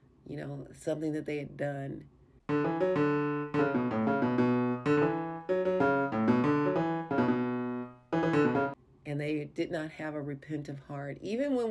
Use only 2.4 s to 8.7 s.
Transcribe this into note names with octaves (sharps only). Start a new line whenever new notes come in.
D3
E3
F#3
D3
D3
C#3
B2
A2
C#3
B2
B2
D3
D3
E3
F#3
F#3
C#3
A2
B2
D3
F#3
E3
C#3
B2
B2
E3
E3
D3
B2
C#3